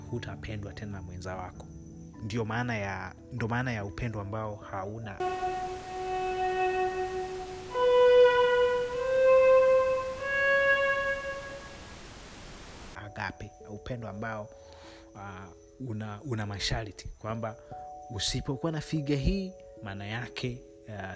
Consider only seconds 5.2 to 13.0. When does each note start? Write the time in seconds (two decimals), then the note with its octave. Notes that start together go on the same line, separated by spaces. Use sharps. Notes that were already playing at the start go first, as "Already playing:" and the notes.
Already playing: F#4
5.85 F#4
7.72 B4
8.97 C5
10.21 C#5